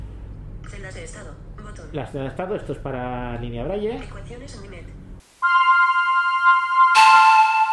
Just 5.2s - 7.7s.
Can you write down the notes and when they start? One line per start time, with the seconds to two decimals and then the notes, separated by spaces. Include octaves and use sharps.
5.42 C6 F6
6.96 A5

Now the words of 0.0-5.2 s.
Celdas de estado. Botón. Las de estado, esto es para línea braille, Ecuaciones en.